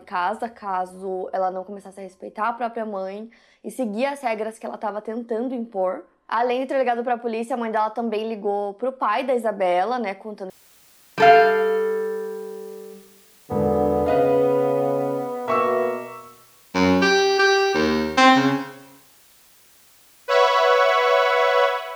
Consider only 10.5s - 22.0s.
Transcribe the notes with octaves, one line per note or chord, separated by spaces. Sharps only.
G3 A4 F5
E1 D3 B3
C#3 B4 D#5 F5
B2 A#3 E5 C#6 E6
F#2
G4
G4
D#2
C4
C#3
B4 C#5 E5 F#5 B5 C#6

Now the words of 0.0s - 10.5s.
casa caso ela não começasse a respeitar a própria mãe e seguir as regras que ela estava tentando impor. Além de ter ligado para a polícia, a mãe dela também ligou para o pai da Isabela, né, contando